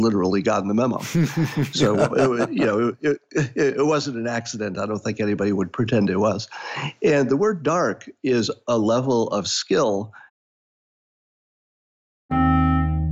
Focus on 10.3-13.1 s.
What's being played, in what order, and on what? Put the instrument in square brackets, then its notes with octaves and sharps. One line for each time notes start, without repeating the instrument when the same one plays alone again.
[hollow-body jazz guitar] D#2 [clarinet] C4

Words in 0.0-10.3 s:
literally gotten the memo. so it, you know, it, it, it, wasn't an accident. I don't think anybody would pretend it was. And the word dark is a level of skill